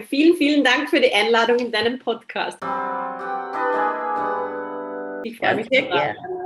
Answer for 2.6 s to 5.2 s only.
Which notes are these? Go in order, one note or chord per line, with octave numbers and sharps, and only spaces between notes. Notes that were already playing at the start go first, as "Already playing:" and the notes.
F#3 G3 C4 F4
G4 F#5 G5
D4 E4 B4 D#5
G#3 A#3 G#4 E5
G2 B3 F#5